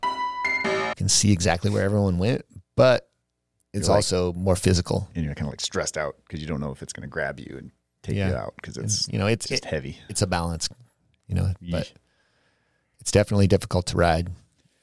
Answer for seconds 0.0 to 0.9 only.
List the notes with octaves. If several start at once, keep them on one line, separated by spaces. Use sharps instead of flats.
B5
C7
A1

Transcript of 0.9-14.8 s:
can see exactly where everyone went, but it's like- also more physical. And you're kind of like stressed out because you don't know if it's going to grab you and take Yeah. you out because it's you know, it's just it- heavy. it's a balance, you know, but it's definitely difficult to ride.